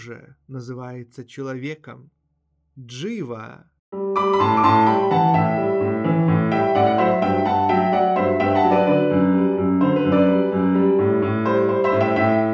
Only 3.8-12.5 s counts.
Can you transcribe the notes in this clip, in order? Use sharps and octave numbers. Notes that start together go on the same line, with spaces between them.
G3
G3 B5 D6
B5
A2 A5 C6
D6
A2 A5 C6
G3 G5 B5
E3 F#5 A5
A2 E5 G5
G3
A2
E3
A2
G3 E5 G5
A2 D5 F#5
F#5
F#3 C5 E5
G2 E5 G5
G2 F#5 A5
F#3 E5 G5
F#3 D5 F#5
G2 C5 E5
G2 E5 G5
F#5 A5
F#3
B4 D5
D3 B4 D5
F#2
G3
F#2
D3 C5
B4
F#2
B4 D5
G3
F#2
G3
A2
A2
G3 C5
G3 C5
C5 E5
A2
E5 G5
A2 E5 G5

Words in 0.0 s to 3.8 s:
же называется человеком. Джива,